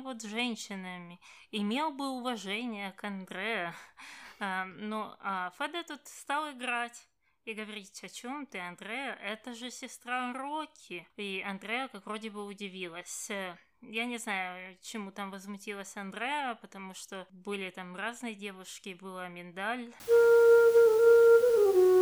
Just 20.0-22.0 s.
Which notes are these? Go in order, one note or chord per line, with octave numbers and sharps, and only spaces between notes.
A#4
A#4
A4
A#4
B4
A#4
G#4
G4
F#4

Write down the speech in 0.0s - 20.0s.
вот женщинами. Имел бы уважение к Андреа. А, ну, а Феде тут стал играть и говорить, о чем ты, Андреа? Это же сестра Рокки. И Андреа как вроде бы удивилась. Я не знаю, чему там возмутилась Андреа, потому что были там разные девушки, была Миндаль,